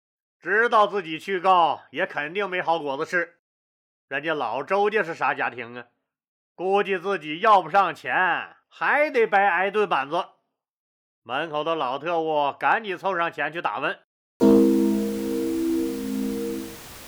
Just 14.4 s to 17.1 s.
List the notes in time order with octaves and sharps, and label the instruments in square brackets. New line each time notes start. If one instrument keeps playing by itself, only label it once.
[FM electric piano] G#3 C4 E4 A#4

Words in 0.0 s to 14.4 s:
知道自己去告也肯定没好果子吃。人家老周家是啥家庭啊？估计自己要不上钱，还得白挨顿板子。门口的老特务赶紧凑上前去打问。